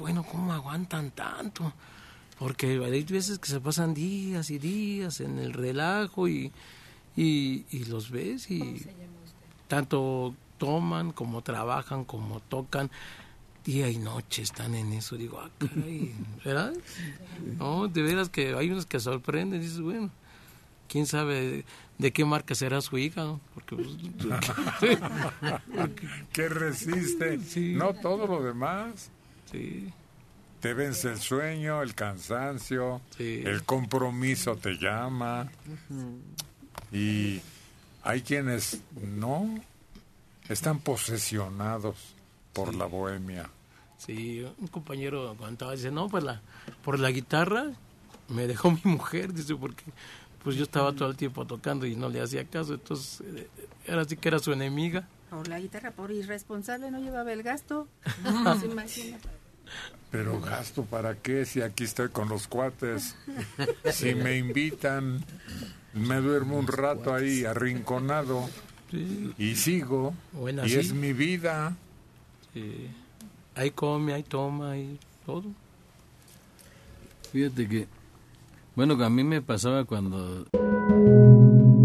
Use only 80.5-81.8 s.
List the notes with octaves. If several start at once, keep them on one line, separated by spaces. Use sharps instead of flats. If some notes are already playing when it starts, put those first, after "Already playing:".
G#3 B4
G#3
G#3
B2
C3
C3
C3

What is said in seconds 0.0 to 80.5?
bueno, ¿cómo aguantan tanto? Porque hay veces que se pasan días y días en el relajo y, y, y los ves y tanto toman como trabajan como tocan día y noche están en eso digo ah, caray, ¿verdad? no de veras que hay unos que sorprenden dices bueno quién sabe de qué marca será su hígado porque pues, que resiste no todo lo demás. Sí te vence el sueño el cansancio el compromiso te llama y hay quienes no están posesionados por la bohemia Sí, un compañero contaba, dice, no, pues la, por la guitarra me dejó mi mujer, dice, porque pues yo estaba todo el tiempo tocando y no le hacía caso, entonces eh, era así que era su enemiga. Por la guitarra, por irresponsable no llevaba el gasto. ¿Se imagina? Pero gasto para qué si aquí estoy con los cuates. Si me invitan, me duermo un rato ahí arrinconado y sigo. Bueno, y es mi vida. Sí. Ahí come, ahí toma, ahí todo. Fíjate que, bueno, que a mí me pasaba cuando